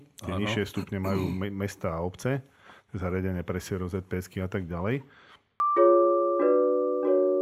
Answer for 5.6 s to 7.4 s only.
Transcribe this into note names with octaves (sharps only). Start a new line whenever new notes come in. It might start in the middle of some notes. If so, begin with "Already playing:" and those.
Already playing: D6
F4 G#4 C#5
D4 F#4 B4 D5
D4 F#4 A#4 C#5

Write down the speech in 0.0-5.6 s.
Tie ano. nižšie stupne majú mesta a obce, zariadenie pre ZPSky a tak ďalej.